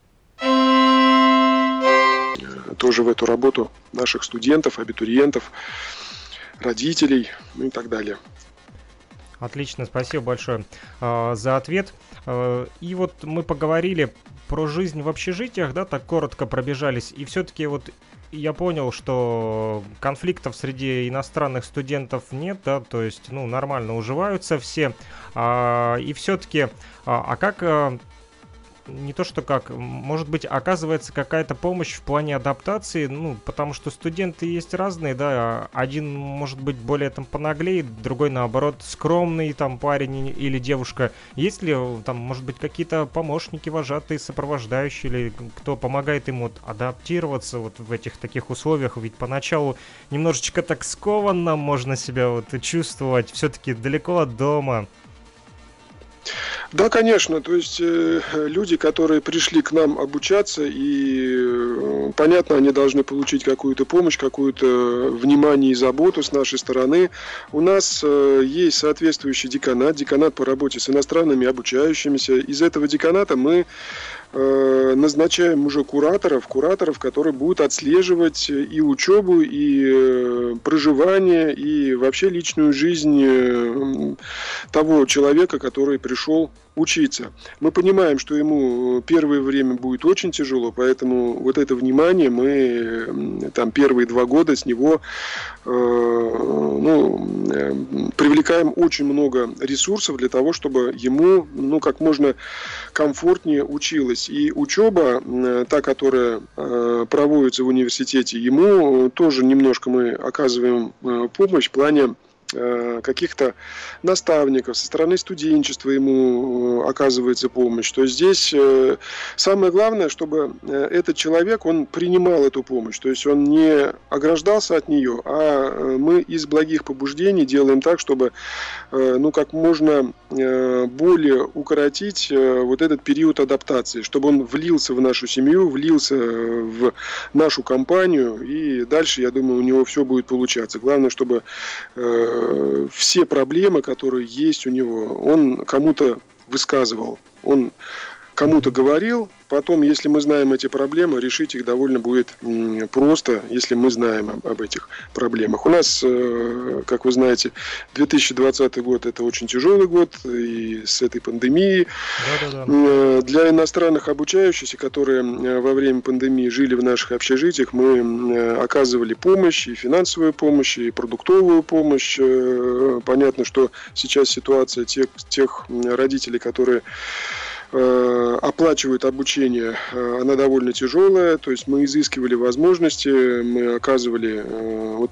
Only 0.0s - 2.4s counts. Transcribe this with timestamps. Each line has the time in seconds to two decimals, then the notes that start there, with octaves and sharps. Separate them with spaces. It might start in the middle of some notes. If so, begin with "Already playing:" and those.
0.39 C4 E5
1.81 G4 C5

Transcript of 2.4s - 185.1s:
тоже в эту работу наших студентов, абитуриентов, родителей ну и так далее. Отлично, спасибо большое за ответ. И вот мы поговорили про жизнь в общежитиях, да, так коротко пробежались. И все-таки вот я понял, что конфликтов среди иностранных студентов нет, да, то есть, ну, нормально уживаются все. А, и все-таки, а, а как а, не то что как, может быть, оказывается какая-то помощь в плане адаптации, ну, потому что студенты есть разные, да, один может быть более там понаглее, другой наоборот скромный там парень или девушка. Есть ли там, может быть, какие-то помощники, вожатые, сопровождающие, или кто помогает им вот адаптироваться вот в этих таких условиях, ведь поначалу немножечко так скованно можно себя вот чувствовать, все-таки далеко от дома. Да, конечно. То есть э, люди, которые пришли к нам обучаться, и э, понятно, они должны получить какую-то помощь, какое-то внимание и заботу с нашей стороны. У нас э, есть соответствующий деканат, деканат по работе с иностранными обучающимися. Из этого деканата мы э, назначаем уже кураторов, кураторов, которые будут отслеживать и учебу, и э, проживание, и вообще личную жизнь э, того человека, который пришел учиться. Мы понимаем, что ему первое время будет очень тяжело, поэтому вот это внимание мы там первые два года с него э, ну, э, привлекаем очень много ресурсов для того, чтобы ему ну, как можно комфортнее училось. И учеба, э, та, которая э, проводится в университете, ему тоже немножко мы оказываем э, помощь в плане э, каких-то наставников, со стороны студенчества ему э, оказывается помощь. То здесь э, самое главное, чтобы э, этот человек, он принимал эту помощь. То есть он не ограждался от нее, а э, мы из благих побуждений делаем так, чтобы э, ну, как можно э, более укоротить э, вот этот период адаптации, чтобы он влился в нашу семью, влился э, в нашу компанию, и дальше, я думаю, у него все будет получаться. Главное, чтобы э, все проблемы, которые есть у него, он кому-то высказывал, он кому-то говорил, потом, если мы знаем эти проблемы, решить их довольно будет просто, если мы знаем об, этих проблемах. У нас, э, как вы знаете, 2020 год это очень тяжелый год и с этой пандемией. Да-да-да. Э, Для иностранных обучающихся, которые э, во время пандемии жили в наших общежитиях, мы оказывали помощь, и финансовую помощь, и продуктовую помощь. Понятно, что сейчас ситуация тех, тех родителей, которые оплачивают обучение, э, она довольно тяжелая, то есть мы изыскивали возможности, мы оказывали э, вот